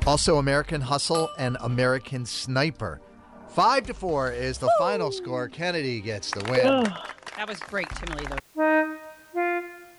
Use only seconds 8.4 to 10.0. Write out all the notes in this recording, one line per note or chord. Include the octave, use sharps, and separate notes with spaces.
D#4
F4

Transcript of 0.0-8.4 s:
Also, American Hustle and American Sniper. Five to four is the final score. Kennedy gets the win. That was great, Timely, though.